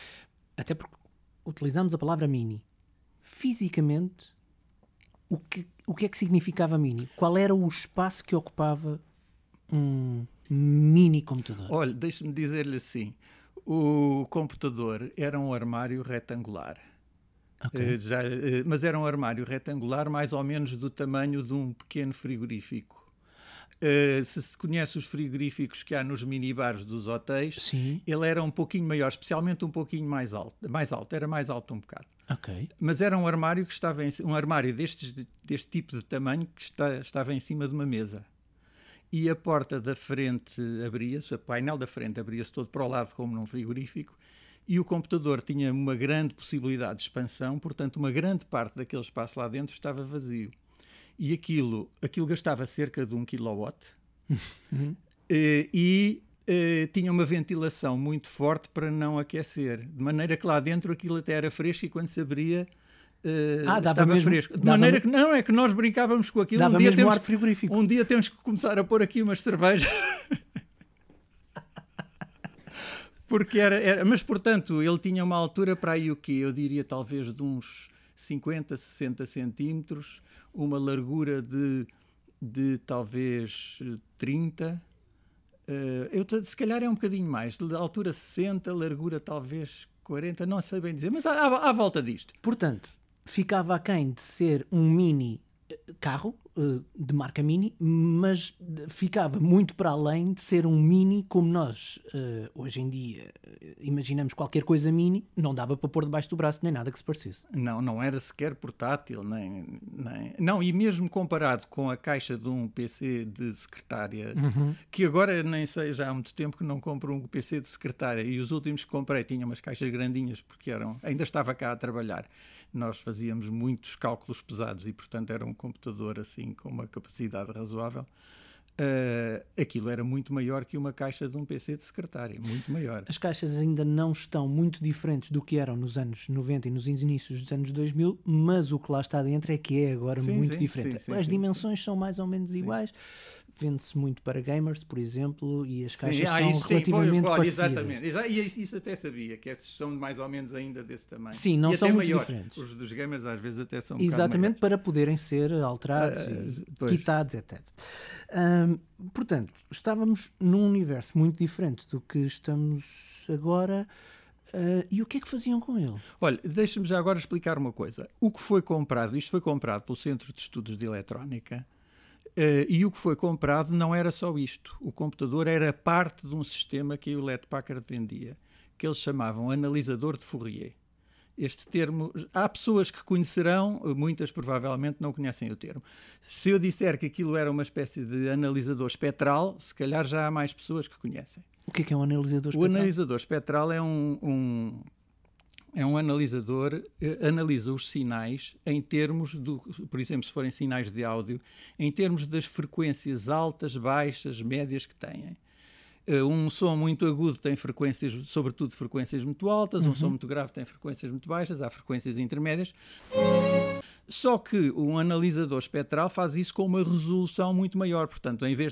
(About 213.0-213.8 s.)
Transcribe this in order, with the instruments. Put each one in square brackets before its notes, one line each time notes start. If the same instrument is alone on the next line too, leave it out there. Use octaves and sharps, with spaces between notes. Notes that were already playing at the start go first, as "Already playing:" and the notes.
[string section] G#2 F3 G#3 C#4 C5
C#5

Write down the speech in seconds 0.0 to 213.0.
até porque utilizamos a palavra mini. Fisicamente, o que, o que é que significava mini? Qual era o espaço que ocupava um mini computador? Olha, deixe-me dizer-lhe assim: o computador era um armário retangular. Okay. Uh, já, uh, mas era um armário retangular mais ou menos do tamanho de um pequeno frigorífico. Uh, se se conhece os frigoríficos que há nos minibares dos hotéis, Sim. ele era um pouquinho maior, especialmente um pouquinho mais alto, mais alto, era mais alto um bocado. Okay. Mas era um armário que estava em, um armário destes, deste tipo de tamanho que está, estava em cima de uma mesa e a porta da frente abria-se, o painel da frente abria-se todo para o lado, como num frigorífico, e o computador tinha uma grande possibilidade de expansão, portanto, uma grande parte daquele espaço lá dentro estava vazio. E aquilo, aquilo gastava cerca de um kilowatt uhum. e, e eh, tinha uma ventilação muito forte para não aquecer, de maneira que lá dentro aquilo até era fresco e quando se abria Uh, ah, estava mesmo, fresco. De maneira que não é que nós brincávamos com aquilo. Dava um dia temos, ar frigorífico. Um dia temos que começar a pôr aqui umas cervejas. Porque era, era, Mas, portanto, ele tinha uma altura para aí o quê? Eu diria talvez de uns 50, 60 centímetros, uma largura de, de talvez 30. Uh, eh, eu, se calhar é um bocadinho mais, de altura 60, largura talvez 40, não sei bem dizer, mas à, à, volta disto. Portanto, ficava aquém de ser um mini eh, carro de marca Mini, mas ficava muito para além de ser um Mini como nós eh, hoje em dia imaginamos qualquer coisa Mini, não dava para pôr debaixo do braço nem nada que se parecesse. Não, não era sequer portátil, nem, nem... Não, e mesmo comparado com a caixa de um PC de secretária, uhum. que agora nem sei, já há muito tempo que não compro um PC de secretária, e os últimos que comprei tinham umas caixas grandinhas porque eram, ainda estava cá a trabalhar. Nós fazíamos muitos cálculos pesados e, portanto, era um computador assim com uma capacidade razoável, Uh, aquilo era muito maior que uma caixa de um PC de secretário, muito maior. As caixas ainda não estão muito diferentes do que eram nos anos 90 e nos inícios dos anos 2000, mas o que lá está dentro é que é agora sim, muito sim, diferente. Sim, As dimensões são mais ou menos iguais, vende-se muito para gamers, por exemplo, e as caixas ah, são relativamente foi, parecidas. Exatamente, e isso até sabia, que esses são mais ou menos ainda desse tamanho. Sim, não e são muito maiores. diferentes. Os dos gamers às vezes até são um Exatamente, para poderem ser alterados, uh, quitados, etc. Um, portanto, estávamos num universo muito diferente do que estamos agora. Uh, e o que é que faziam com ele? Olha, deixa-me já agora explicar uma coisa. O que foi comprado, isto foi comprado pelo Centro de Estudos de Eletrónica, uh, e o que foi comprado não era só isto. O computador era parte de um sistema que a Hewlett Packard vendia, que eles chamavam analisador de Fourier este termo. Há pessoas que conhecerão, muitas provavelmente não conhecem o termo. Se eu disser que aquilo era uma espécie de analisador espectral, se calhar já há mais pessoas que conhecem. O que é, que é um analisador espectral? O analisador espectral é um, um é um analisador, analisa os sinais em termos do, por exemplo, se forem sinais de áudio, em termos das frequências altas, baixas, médias que têm. Eh, um som muito agudo tem frequências, sobretudo frequências muito altas, uhum. um som muito grave tem frequências muito baixas, há frequências intermédias,